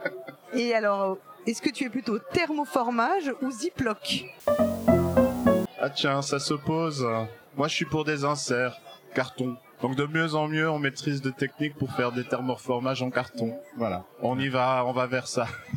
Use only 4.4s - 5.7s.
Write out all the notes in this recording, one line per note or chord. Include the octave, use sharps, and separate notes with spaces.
D5
F#1 D#5
F2 C3 F3 E5
B1 C5
A2 F#3 A3 C#5